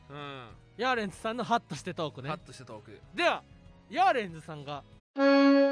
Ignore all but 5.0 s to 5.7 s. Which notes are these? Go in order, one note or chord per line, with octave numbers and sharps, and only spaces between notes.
C#4